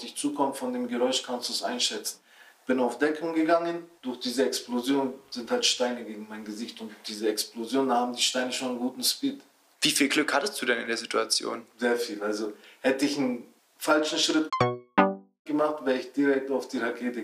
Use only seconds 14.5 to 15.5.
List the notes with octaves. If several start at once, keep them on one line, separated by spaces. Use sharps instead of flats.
C6
B2 C#6
G3 B3 D4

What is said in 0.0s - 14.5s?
dich zukommt, von dem Geräusch kannst du es einschätzen bin auf Deckung gegangen. Durch diese Explosion sind halt Steine gegen mein Gesicht und diese Explosion, da haben die Steine schon einen guten Speed. Wie viel Glück hattest du denn in der Situation? Sehr viel. Also hätte ich einen falschen Schritt